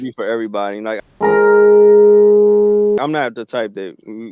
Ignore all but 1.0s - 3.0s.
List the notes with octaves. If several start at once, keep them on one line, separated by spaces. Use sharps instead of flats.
G#3 A#4 A#5